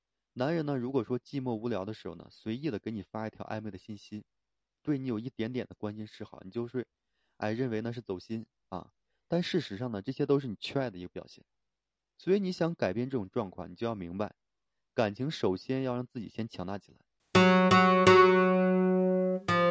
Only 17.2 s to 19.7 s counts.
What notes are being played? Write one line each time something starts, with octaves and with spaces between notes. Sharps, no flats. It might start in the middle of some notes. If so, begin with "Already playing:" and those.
F#3
F#3
F#3
F3